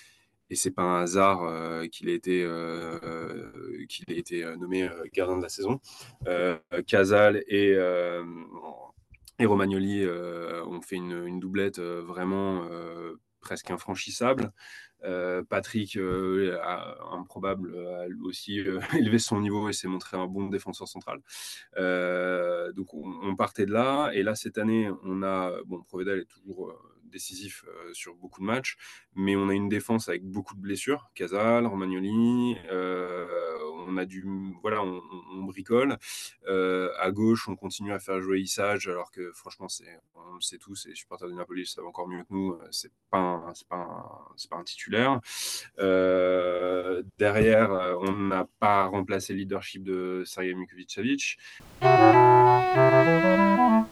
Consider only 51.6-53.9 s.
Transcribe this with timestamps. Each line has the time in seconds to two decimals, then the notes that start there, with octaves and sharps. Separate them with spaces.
51.82 C3 F#4
51.98 A2
52.13 B2 E4
52.45 F#4
52.75 C3 E4
52.90 C3
53.06 E3
53.23 F#3
53.37 G3
53.57 B3
53.68 A3